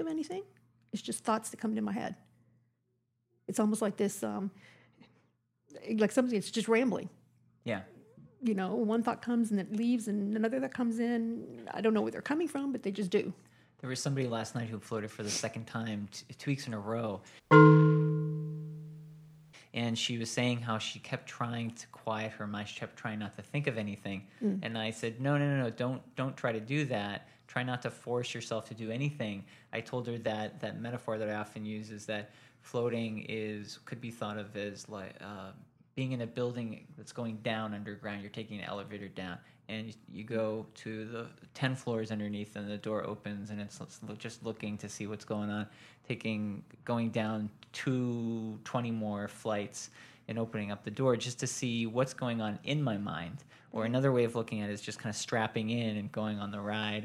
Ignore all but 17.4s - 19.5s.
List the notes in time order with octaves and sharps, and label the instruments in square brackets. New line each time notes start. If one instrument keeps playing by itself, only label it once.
[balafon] D#3 D#4 A4 C6